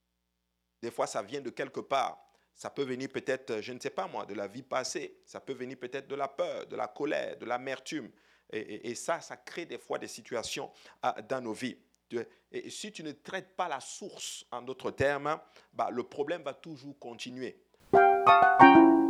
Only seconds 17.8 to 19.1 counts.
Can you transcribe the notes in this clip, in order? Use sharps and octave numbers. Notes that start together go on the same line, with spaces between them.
G4 F5 G5
F5 A5 C#6 D#6
F#5
C#4 F4 G5 A#5 C#6
E4